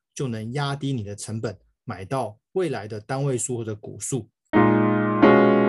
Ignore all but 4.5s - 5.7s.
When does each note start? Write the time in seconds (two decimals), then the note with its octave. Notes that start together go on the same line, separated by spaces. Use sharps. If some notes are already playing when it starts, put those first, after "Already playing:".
4.53 A#2 G#3 D#4
5.22 B2 G#3 C#4 F4